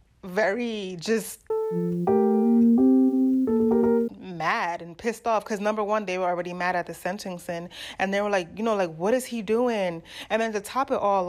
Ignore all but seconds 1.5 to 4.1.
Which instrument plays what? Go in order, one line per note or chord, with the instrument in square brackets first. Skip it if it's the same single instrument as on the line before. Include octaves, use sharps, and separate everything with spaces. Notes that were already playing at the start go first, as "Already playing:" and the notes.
Already playing: [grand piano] A4
[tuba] F3
[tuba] A3 [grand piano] G4 A#4
[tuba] A#3
[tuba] C4 [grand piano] G4
[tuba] C4
[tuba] A#3 [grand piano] A4
[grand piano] A4
G4 A#4
G4 A#4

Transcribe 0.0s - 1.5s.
very just